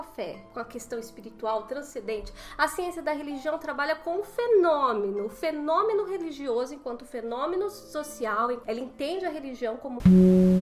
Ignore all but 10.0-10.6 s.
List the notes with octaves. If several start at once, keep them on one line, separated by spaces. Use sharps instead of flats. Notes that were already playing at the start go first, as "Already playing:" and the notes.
F#3